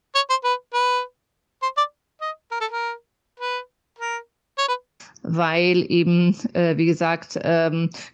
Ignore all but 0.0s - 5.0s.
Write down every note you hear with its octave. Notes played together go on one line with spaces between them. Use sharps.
C#5
C5
B4
B4
C5
D5
D#5
A#4
A4
A#4
B4
A#4
C#5
B4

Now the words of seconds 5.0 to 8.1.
weil eben, äh, wie gesagt, ähm,